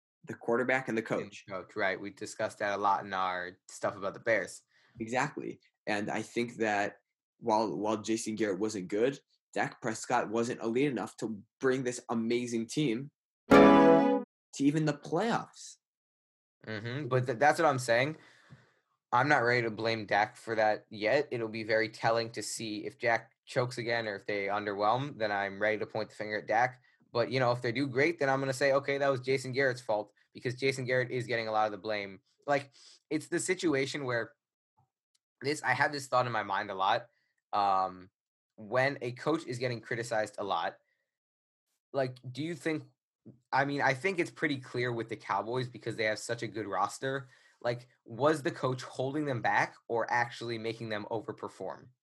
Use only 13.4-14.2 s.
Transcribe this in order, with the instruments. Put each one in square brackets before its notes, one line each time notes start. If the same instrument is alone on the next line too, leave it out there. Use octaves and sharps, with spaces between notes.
[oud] E3 D5 [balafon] G#3 G#4 [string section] B3 B4 [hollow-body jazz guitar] C#4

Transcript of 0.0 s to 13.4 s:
the quarterback and the and coach. Coach, right? We discussed that a lot in our stuff about the Bears. Exactly. And I think that while while Jason Garrett wasn't good, Dak Prescott wasn't elite enough to bring this amazing team